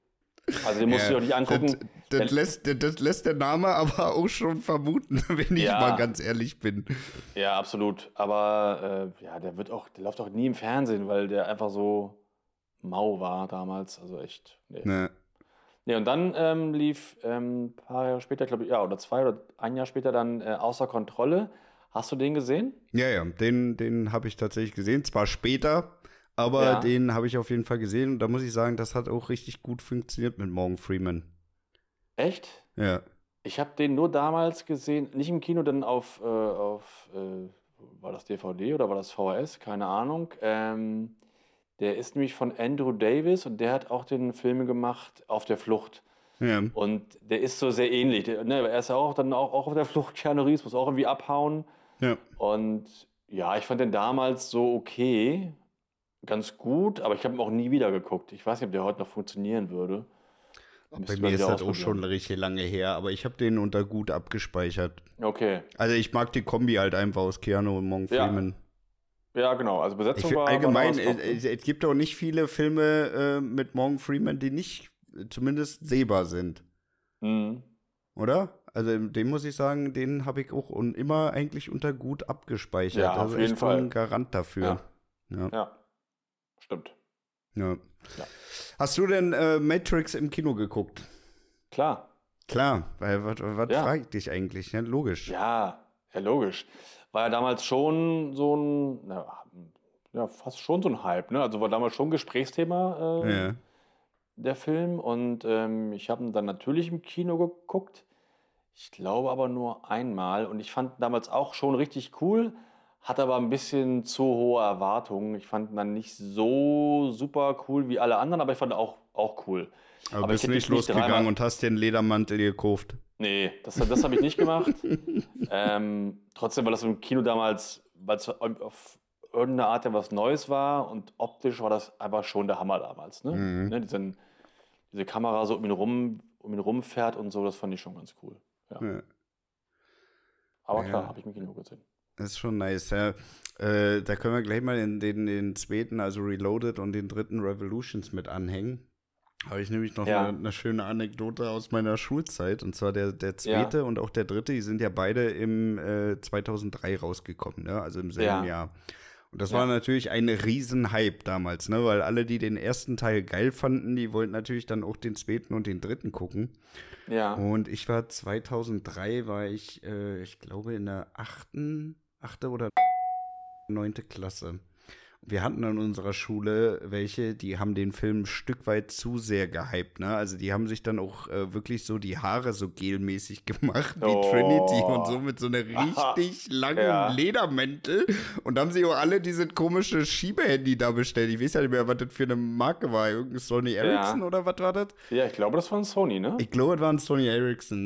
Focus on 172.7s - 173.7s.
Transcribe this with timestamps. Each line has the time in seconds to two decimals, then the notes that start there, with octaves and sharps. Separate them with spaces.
172.77 F#5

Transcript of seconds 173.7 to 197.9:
neunte Klasse. Wir hatten an unserer Schule welche, die haben den Film ein Stück weit zu sehr gehypt, ne? Also die haben sich dann auch äh, wirklich so die Haare so gelmäßig gemacht wie Oh. Trinity und so mit so einer richtig langen Ja. Ledermäntel und haben sich auch alle dieses komische Schiebehandy da bestellt. Ich weiß ja nicht mehr, was das für eine Marke war. Irgendein Sony Ericsson oder was war das? ja, ich glaube, das war ein Sony, ne? Ich glaube, es war ein Sony Ericsson.